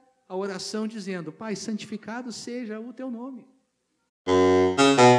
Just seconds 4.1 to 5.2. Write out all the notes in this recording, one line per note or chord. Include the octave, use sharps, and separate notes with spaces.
F#2
C#3
B2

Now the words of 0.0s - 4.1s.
a oração dizendo: Pai, santificado seja o teu nome.